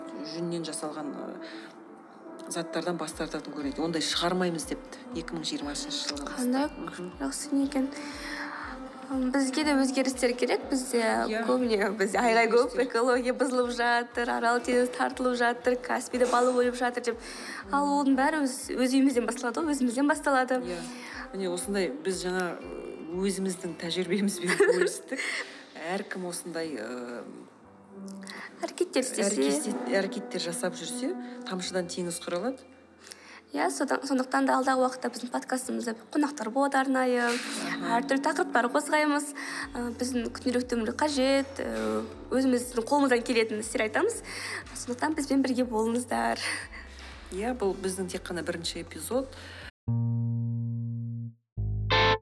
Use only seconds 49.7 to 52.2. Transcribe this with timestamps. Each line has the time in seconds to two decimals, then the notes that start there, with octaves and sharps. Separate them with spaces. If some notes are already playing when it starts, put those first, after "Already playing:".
49.88 A#2
51.57 G#1
51.92 A4 C5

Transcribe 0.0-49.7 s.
жүннен жасалған заттардан бас тартатын көрінеді. Ондай шығармаймыз депті екі мың жиырмасыншы жылы қандай жақсы не екен бізге де өзгерістер керек. Бізде көбіне бізде айғай көп экология бұзылып жатыр арал теңіз тартылып жатыр каспийде балық өліп жатыр деп. Ал оның бәрі өз өз үйімізден басталады ғой өзімізден басталады. Иә. Міне осындай біз жаңа өзіміздің тәжірибемізбен бөлістік. Әркім осындай ыыы әрекеттер істесе әрекеттер жасап жүрсе тамшыдан теңіз құралады. Иә сондықтан да алдағы уақытта біздің подкастымызда қонақтар болады арнайы. Әртүрлі тақырыптар қозғаймыз. Ә, біздің күнделікті өмірге қажет өзіміздің қолымыздан келетін істер айтамыз. Сондықтан бізбен бірге болыңыздар. Иә бұл біздің тек қана бірінші эпизод.